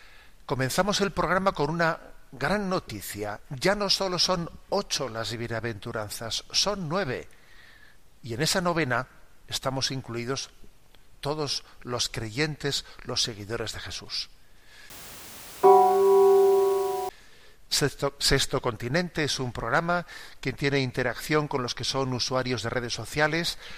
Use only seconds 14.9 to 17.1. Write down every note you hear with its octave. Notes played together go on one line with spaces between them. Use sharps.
G3 F#4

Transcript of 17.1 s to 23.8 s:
Sexto, Continente es un programa que tiene interacción con los que son usuarios de redes sociales